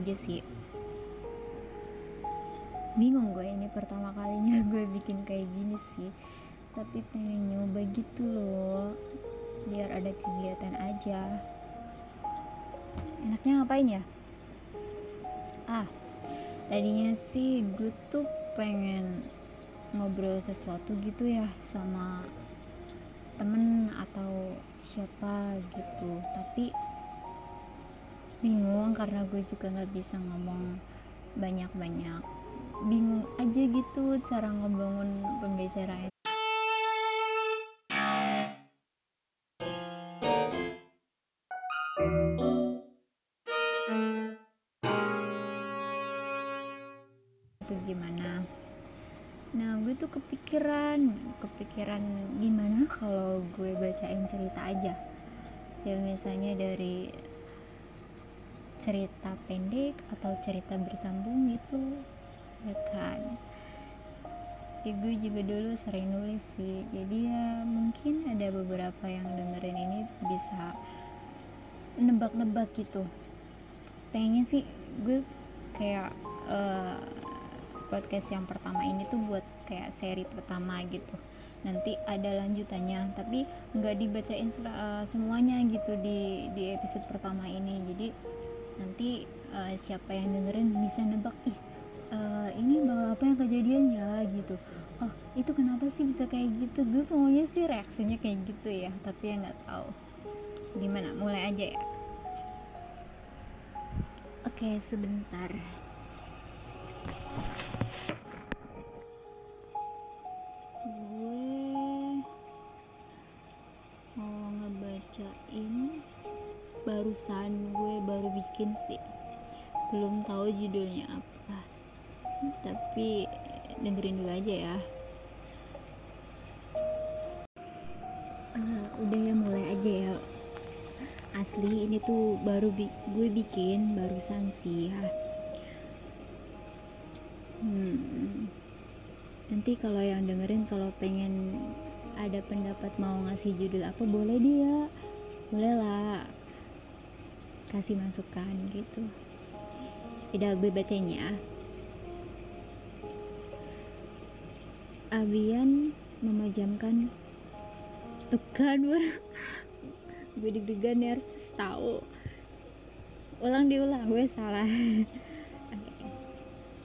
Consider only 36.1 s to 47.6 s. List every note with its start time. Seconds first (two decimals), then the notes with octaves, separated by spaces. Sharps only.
36.26 A4
37.91 C#2
39.60 E3 F3
40.22 D#2 D3 E3 D#4 D5 A#5
40.51 F2 E4 C6
41.51 F#5
41.70 D#6 F6 F#6
41.97 D#2 E3 F#4 D5
42.38 B3 C#4 F#4 D5 E5
43.47 A#4 D#5
43.88 A3
44.83 A#2 G#3 C#4 G4 A#4 F#5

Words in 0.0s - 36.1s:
aja sih. Bingung gue ini pertama kalinya gue bikin kayak gini sih. Tapi pengen nyoba gitu loh. Biar ada kegiatan aja. Enaknya ngapain ya? Ah tadinya sih gue tuh pengen ngobrol sesuatu gitu ya sama temen atau siapa gitu. Tapi bingung karena gue juga nggak bisa ngomong banyak-banyak. Bingung aja gitu cara ngebangun pembicaraan